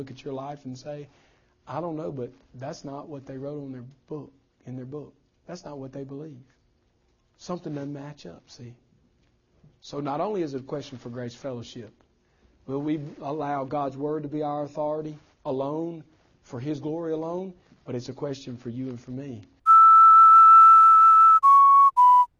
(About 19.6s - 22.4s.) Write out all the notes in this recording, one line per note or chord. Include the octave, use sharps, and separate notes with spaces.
E6
C#6
B5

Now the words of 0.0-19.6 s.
to look at your life and say, I don't know, but that's not what they wrote on their book, in their book. That's not what they believe. Something doesn't match up, see? So not only is it a question for Grace Fellowship, will we allow God's Word to be our authority alone, for His glory alone? But it's a question for you and for me.